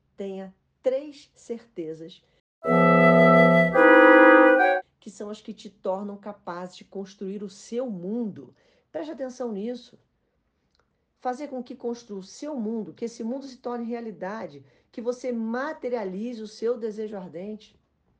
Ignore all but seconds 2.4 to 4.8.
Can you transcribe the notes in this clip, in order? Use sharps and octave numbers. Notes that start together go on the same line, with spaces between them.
C#2 F3 B3 E5
C4 D#4 E4 G4 G#4 B4
F#4 C#5 F#5 G5